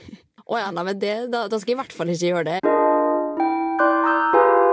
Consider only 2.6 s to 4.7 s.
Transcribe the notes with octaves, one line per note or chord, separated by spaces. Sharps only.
D4 F4 G#4 A#4 D#5
E4 G5
E4 D5 C6 D6 F#6 G6
A#5 D#6 E6 G6
F4 G4 G#4 B4 F5 G#5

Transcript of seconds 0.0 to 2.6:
Å ja, nei, men det, da, da skal jeg i hvert fall ikke gjøre det,